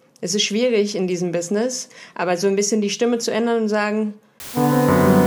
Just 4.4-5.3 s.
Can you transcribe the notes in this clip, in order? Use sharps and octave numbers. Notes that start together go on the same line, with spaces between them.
D3 B3
C4
F#2
G3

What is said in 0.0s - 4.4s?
Es ist schwierig in diesem Business, aber so ein bisschen die Stimme zu ändern und sagen,